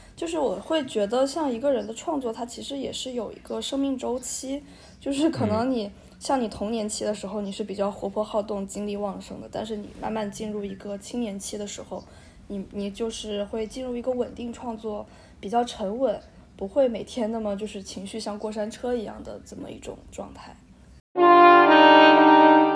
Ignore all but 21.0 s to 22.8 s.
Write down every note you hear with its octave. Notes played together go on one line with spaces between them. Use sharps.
D3 G3 D4 F4
D#4
D#4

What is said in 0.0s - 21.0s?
就是我会觉得，像一个人的创作，它其实也是有一个生命周期，就是可能你像你童年期的时候，你是比较活泼好动、精力旺盛的，但是你慢慢进入一个青年期的时候。你你就是会进入一个稳定创作，比较沉稳，不会每天那么就是情绪像过山车一样的这么一种状态。